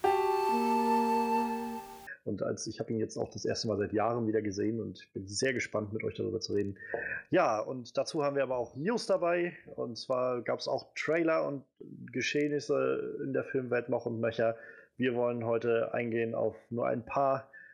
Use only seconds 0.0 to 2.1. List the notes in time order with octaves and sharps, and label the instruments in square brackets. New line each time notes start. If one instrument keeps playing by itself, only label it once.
[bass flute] F#4 [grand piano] G4 [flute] A5
[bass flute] A#3